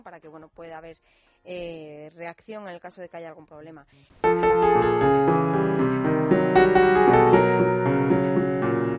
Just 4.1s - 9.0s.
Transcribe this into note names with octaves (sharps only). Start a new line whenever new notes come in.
F3 A4
A4
F3
G#4
A#2
G#4
C#3 G#4
E3
G3
C3
D#3
F#3
G3 F#4
F#4
G3
G#4
B2
A4
F#3 A#4
F#3
C#3
F#3
F#3
A#2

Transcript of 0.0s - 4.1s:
para que bueno pueda haber eh, reacción en el caso de que haya algún problema.